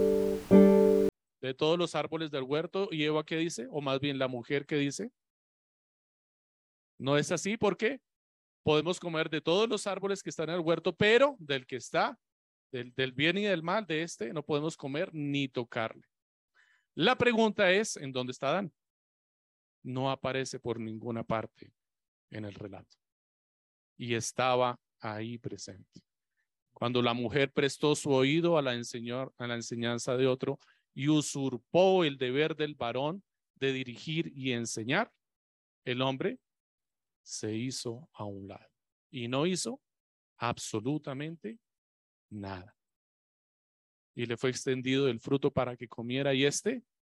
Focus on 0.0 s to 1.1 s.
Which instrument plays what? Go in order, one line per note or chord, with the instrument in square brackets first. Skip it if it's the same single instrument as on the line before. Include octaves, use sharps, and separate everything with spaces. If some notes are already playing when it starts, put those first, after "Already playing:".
Already playing: [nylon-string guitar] G3 D4 A4
G3 D4 A4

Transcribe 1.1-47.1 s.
de todos los árboles del huerto. ¿Y Eva qué dice? O más bien la mujer que dice. No es así porque podemos comer de todos los árboles que están en el huerto, pero del que está, del, bien y del mal de este, no podemos comer ni tocarle. La pregunta es, ¿en dónde está Adán? No aparece por ninguna parte en el relato. Y estaba ahí presente. Cuando la mujer prestó su oído a la, a la enseñanza de otro y usurpó el deber del varón de dirigir y enseñar, el hombre se hizo a un lado y no hizo absolutamente nada. Y le fue extendido el fruto para que comiera y éste